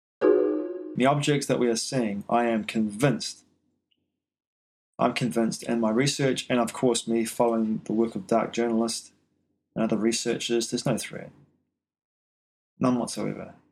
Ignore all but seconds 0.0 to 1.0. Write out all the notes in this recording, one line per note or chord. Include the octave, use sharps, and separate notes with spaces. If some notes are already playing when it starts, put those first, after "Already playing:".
D#4 F4 F#4 G#4 B4 C#5